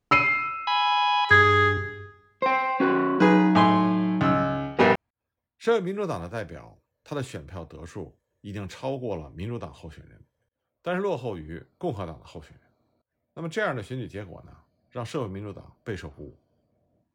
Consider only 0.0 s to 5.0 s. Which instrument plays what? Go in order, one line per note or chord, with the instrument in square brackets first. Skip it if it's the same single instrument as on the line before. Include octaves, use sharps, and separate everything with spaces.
[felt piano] E6 C7 D#7
[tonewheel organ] G#5 B5
[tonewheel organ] G2 [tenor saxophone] G#4 [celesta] G#6
[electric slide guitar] C5 G5
C#4 F#4 B4
[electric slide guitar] F#3 D#4 [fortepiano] G#4 B4
[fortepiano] A2 G#5 C6
C#2 E6
[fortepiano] A#1 G3 B3 [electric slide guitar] A#4 G#5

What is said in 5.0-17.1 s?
社会民主党的代表，他的选票得数已经超过了民主党候选人，但是落后于共和党的候选人。那么这样的选举结果呢，让社会民主党备受鼓舞。